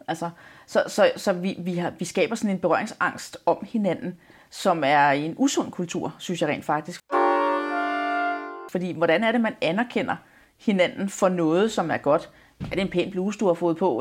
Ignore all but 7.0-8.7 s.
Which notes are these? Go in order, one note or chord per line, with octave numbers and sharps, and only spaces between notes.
A3 D4 F4 G4 C#5 A#5
F5